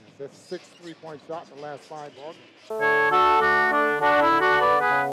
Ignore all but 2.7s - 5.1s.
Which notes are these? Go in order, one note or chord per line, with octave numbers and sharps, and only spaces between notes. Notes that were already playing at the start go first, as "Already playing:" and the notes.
Already playing: A3
D3 A4 C#5
D3 F#4 A4
A3 D4 F#4
D3 D4
D3 D4 F#4
E4
D3
D4 F#4
B3 B4 D5
G#4 B4
C#3